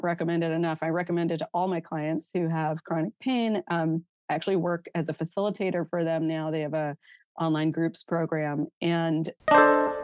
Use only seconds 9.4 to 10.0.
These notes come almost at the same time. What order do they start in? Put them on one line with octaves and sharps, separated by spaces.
D#5 D4 C5 A4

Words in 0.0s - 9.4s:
recommend it enough. I recommend it to all my clients who have chronic pain. Um, I actually work as a facilitator for them now. They have a online groups program, and